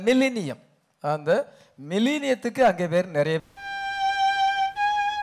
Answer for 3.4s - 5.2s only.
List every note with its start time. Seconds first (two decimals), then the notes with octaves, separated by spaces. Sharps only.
3.61 G5
4.77 G#5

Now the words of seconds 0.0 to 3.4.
millennium அந்த மில்லினியத்துக்கு அங்கே பேர் நிறைய